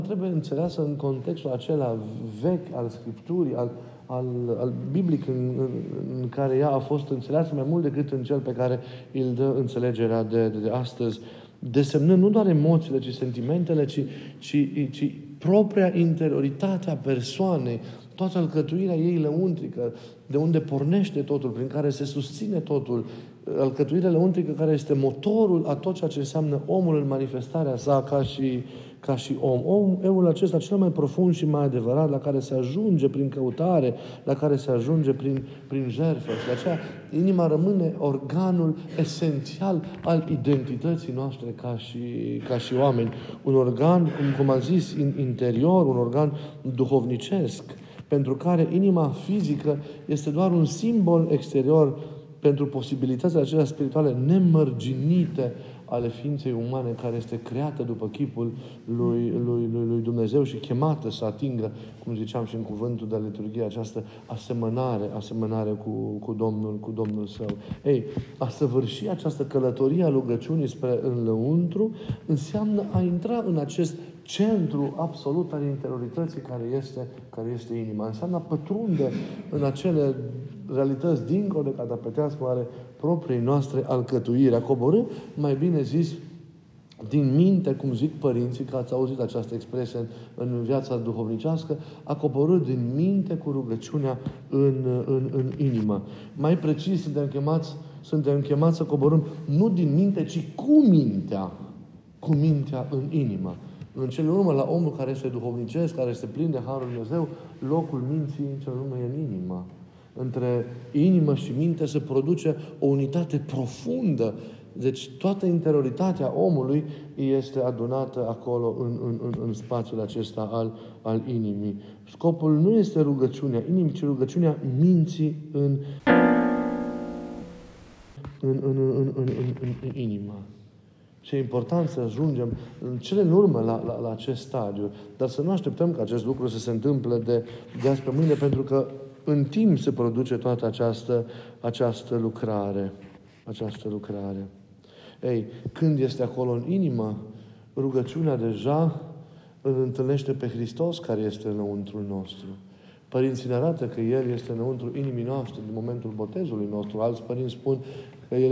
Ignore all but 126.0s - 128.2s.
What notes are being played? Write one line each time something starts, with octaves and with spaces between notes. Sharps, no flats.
F3 A#3 B3 C#4 D4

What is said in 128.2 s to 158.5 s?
în, în, în, în, în, în inimă. Ce e important să ajungem în cele în urmă la, la, la acest stadiu. Dar să nu așteptăm ca acest lucru să se întâmple de, de azi pe mâine, pentru că în timp se produce toată această, această lucrare. Această lucrare. Ei, când este acolo în inimă, rugăciunea deja îl întâlnește pe Hristos care este înăuntru nostru. Părinții ne arată că El este înăuntru inimii noastre din momentul botezului nostru. Alți părinți spun că El